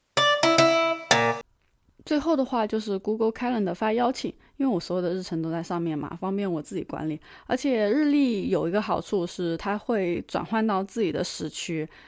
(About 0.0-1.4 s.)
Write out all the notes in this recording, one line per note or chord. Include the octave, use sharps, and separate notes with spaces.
D5
E4
E4
A#2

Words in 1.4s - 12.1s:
最后的话就是 Google Calendar 发邀请，因为我所有的日程都在上面嘛，方便我自己管理。而且日历有一个好处是它会转换到自己的时区。